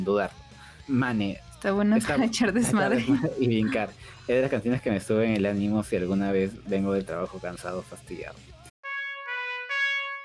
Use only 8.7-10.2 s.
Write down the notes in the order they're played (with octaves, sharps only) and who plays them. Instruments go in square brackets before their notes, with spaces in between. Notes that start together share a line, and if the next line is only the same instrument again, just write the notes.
[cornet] C#5
B4
C#5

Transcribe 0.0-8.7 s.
dudar. Mane. Está bueno para echar desmadre. Y brincar. Es de las canciones que me suben el ánimo si alguna vez vengo del trabajo cansado, fastidiado.